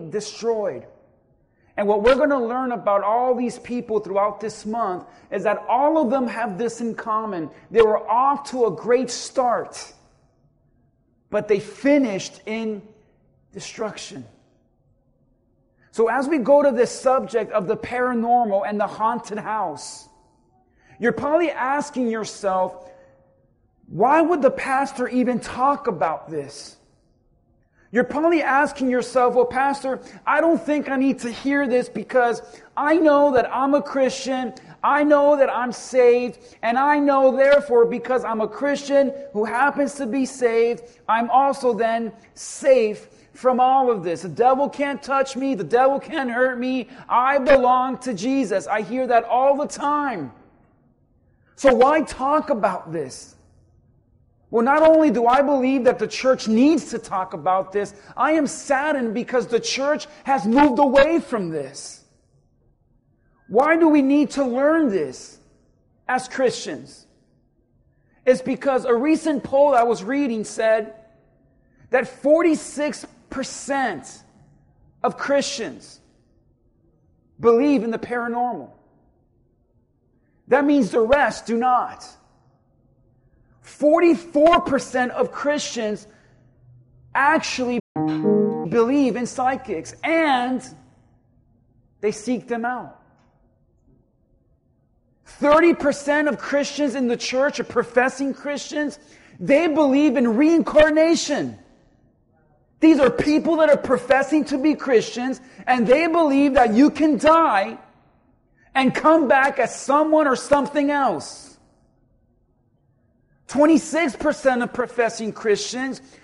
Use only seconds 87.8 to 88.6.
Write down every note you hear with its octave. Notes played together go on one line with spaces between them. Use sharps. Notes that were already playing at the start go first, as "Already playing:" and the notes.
D#3
G#3 A#3